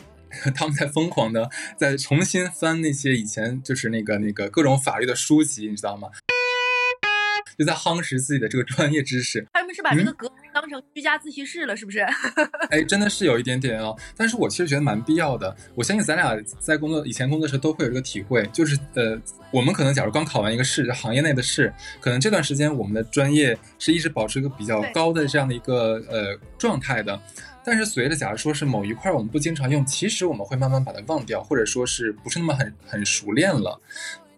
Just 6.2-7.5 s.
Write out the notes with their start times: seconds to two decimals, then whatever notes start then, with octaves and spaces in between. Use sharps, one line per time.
6.30 B4
7.04 G#4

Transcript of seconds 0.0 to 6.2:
他们在疯狂的在重新翻那些以前就是那个那个各种法律的书籍，你知道吗？